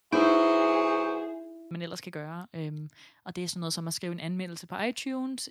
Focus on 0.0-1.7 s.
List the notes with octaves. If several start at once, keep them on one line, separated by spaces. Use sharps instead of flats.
F#3 B3 D#4 E4 G#4 C5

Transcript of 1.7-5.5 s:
man ellers kan gøre. Øhm, og det er sådan noget som at skrive en anmeldelse på iTunes,